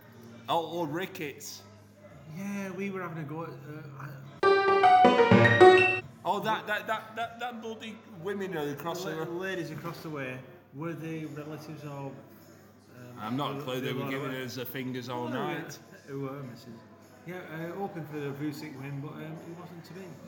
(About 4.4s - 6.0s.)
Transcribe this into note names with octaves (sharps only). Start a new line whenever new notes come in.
G4
G4
F#5
B3
A#4
A#2
A#6
F#4
E7